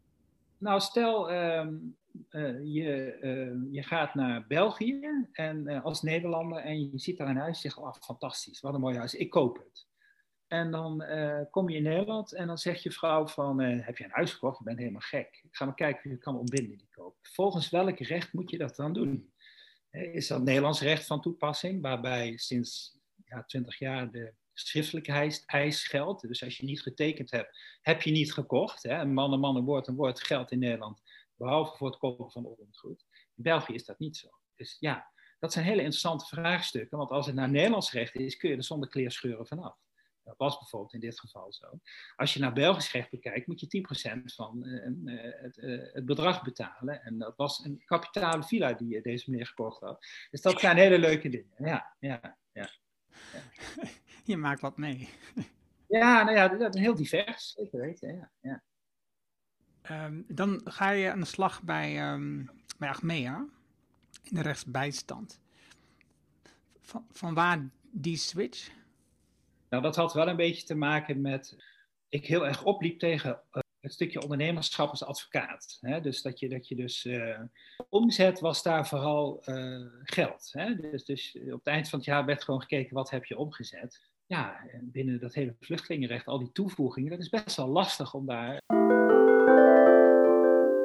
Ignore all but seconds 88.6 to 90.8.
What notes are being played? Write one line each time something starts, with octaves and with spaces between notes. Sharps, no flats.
A3 E4 G4 F5
B4
C4 G4 A4
B4
B4
C4 E4 A4 C5
D5
E5
D5
C4 F4 A4 C5
D5
C4 F4 A4 D5
C5
D4 G4